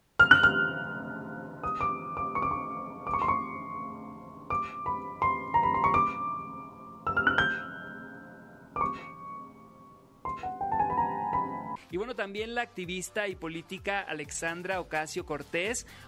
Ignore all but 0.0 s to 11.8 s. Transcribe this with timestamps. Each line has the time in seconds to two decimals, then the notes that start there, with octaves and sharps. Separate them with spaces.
0.19 F6
0.31 F#6
0.43 F6
1.63 D#6
1.81 D6
2.17 D6
2.35 C#6
2.42 D6
2.51 C#6
3.07 D6
3.14 C#6
3.22 C6
3.28 C#6
4.50 D6
4.86 B5
5.22 C6
5.54 A#5
5.63 B5
5.74 C6
5.84 C#6
5.94 D6
7.07 E6
7.17 F6
7.27 F#6
7.38 G6
8.76 D6
8.81 C#6
10.25 C6
10.43 F#5
10.61 G5
10.72 A5
10.79 G#5
10.90 B5
10.97 A#5
11.33 B5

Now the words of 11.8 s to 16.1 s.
Y bueno, también la activista y política Alexandra Ocasio Cortés